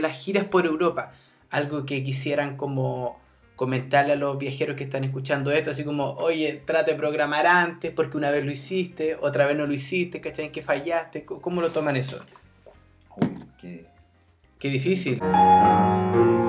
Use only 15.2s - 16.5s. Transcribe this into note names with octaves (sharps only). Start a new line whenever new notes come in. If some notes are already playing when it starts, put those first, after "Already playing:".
Already playing: F#2 D#3 F#3 A#5
G#5
G#2 F#3
A#2 F3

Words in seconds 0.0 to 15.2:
las giras por Europa? Algo que quisieran como comentarle a los viajeros que están escuchando esto, así como, oye, trate de programar antes porque una vez lo hiciste, otra vez no lo hiciste, ¿cachai? Que fallaste, ¿Cómo- ¿cómo lo toman eso? Uy, qué, Qué De difícil.